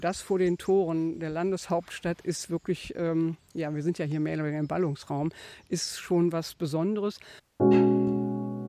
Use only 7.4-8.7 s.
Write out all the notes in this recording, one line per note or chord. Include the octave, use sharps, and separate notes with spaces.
B2 G#3 C#4 F#4